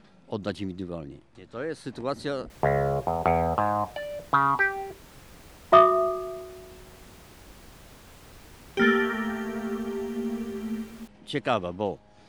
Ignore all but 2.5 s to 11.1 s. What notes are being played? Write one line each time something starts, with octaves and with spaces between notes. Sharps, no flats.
C#2
E2
E2
G#2
D5
C#3
G4
F#4 E5 D6 D#6
A3 A#3 G4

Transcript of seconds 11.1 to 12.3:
ciekawa, bo